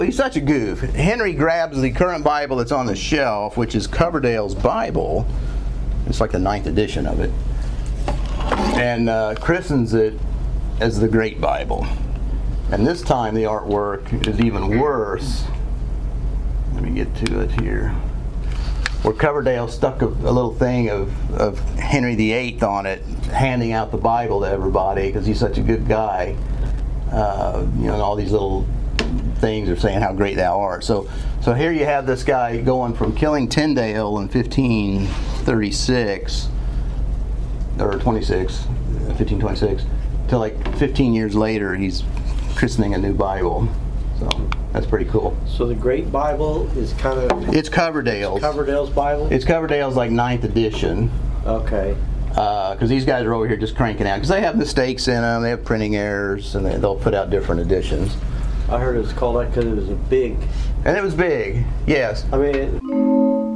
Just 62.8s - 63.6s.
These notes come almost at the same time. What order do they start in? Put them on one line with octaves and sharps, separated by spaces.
C4 D#4 C#5 A3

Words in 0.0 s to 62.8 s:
he's such a goof. Henry grabs the current Bible that's on the shelf, which is Coverdale's Bible. It's like the ninth edition of it, and uh, christens it as the Great Bible. And this time the artwork is even worse let me get to it here. Where Coverdale stuck a, a little thing of, of Henry VIII on it, handing out the Bible to everybody because he's such a good guy. Uh, you know, and all these little things are saying how great thou art. So, so here you have this guy going from killing Tyndale in 1536 or 26, 1526, to like 15 years later, he's christening a new Bible. So that's pretty cool. so the Great Bible is kind of It's Coverdale's. Coverdale's Bible? It's Coverdale's like ninth edition. Okay. Because these guys are over here just cranking out. Because they have mistakes in them, they have printing errors, and they, they'll put out different editions. I heard it was called that because it was a big, And it was big. Yes. I mean,